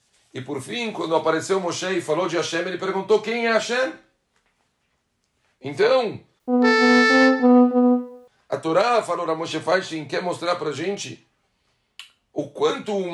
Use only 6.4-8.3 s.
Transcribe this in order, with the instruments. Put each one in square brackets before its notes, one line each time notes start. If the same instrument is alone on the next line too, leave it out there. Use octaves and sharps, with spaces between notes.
[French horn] B3
[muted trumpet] A4
[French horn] B3
C4
B3
B3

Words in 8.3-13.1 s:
a Torá, falou a Moshe Feinstein, quer mostrar para gente o quanto